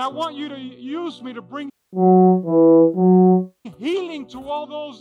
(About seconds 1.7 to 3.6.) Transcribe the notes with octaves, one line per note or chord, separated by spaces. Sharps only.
F#3
E3
F#3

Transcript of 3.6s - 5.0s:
healing to all those